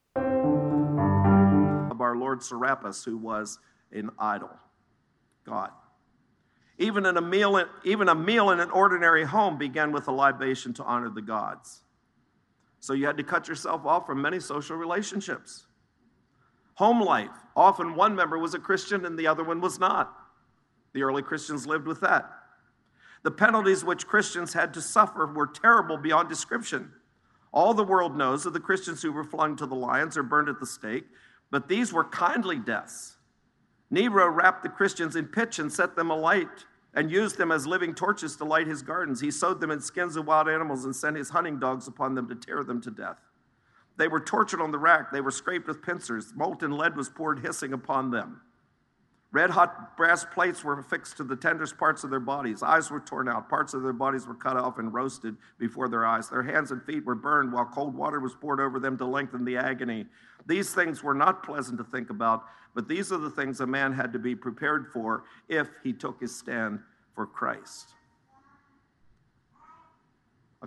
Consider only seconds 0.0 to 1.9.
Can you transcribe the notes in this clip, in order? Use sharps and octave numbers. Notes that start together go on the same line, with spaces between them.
C4
D3
D3
G2
G3
D3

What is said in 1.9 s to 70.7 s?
of our Lord Serapis, who was an idol, God. Even, in a meal, even a meal in an ordinary home began with a libation to honor the gods. So you had to cut yourself off from many social relationships. Home life. Often one member was a Christian and the other one was not. The early Christians lived with that. The penalties which Christians had to suffer were terrible beyond description. All the world knows of the Christians who were flung to the lions or burned at the stake, but these were kindly deaths. Nero wrapped the Christians in pitch and set them alight and used them as living torches to light his gardens. He sewed them in skins of wild animals and sent his hunting dogs upon them to tear them to death. They were tortured on the rack. They were scraped with pincers. Molten lead was poured hissing upon them. Red hot brass plates were affixed to the tenderest parts of their bodies. Eyes were torn out. Parts of their bodies were cut off and roasted before their eyes. Their hands and feet were burned while cold water was poured over them to lengthen the agony. These things were not pleasant to think about, but these are the things a man had to be prepared for if he took his stand for Christ. A